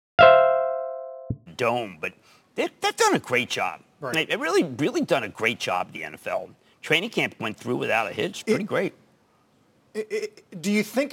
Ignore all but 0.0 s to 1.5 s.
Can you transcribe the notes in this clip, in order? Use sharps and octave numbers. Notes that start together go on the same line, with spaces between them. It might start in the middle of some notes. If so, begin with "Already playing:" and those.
C5 E5 F5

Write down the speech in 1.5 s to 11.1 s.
dome, but they've, they've done a great job. Right. They've really, really done a great job, the NFL. Training camp went through without a hitch. Pretty it, great. Do you think